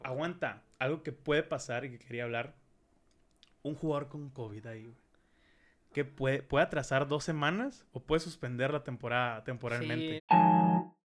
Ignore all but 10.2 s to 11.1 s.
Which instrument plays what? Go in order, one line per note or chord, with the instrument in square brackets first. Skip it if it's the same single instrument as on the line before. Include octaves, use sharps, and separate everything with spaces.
[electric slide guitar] G#2 D#3 F3 F#3 G#5 A5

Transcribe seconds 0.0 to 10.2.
güey. Aguanta, algo que puede pasar y que quería hablar, un jugador con COVID ahí, güey. Que puede, puede atrasar dos semanas o puede suspender la temporada temporalmente.